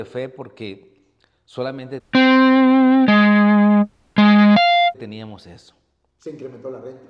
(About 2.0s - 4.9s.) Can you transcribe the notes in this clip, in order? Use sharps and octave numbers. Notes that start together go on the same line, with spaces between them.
C4
G#3
G#3
F5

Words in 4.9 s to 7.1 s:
teníamos eso. Se incrementó la renta.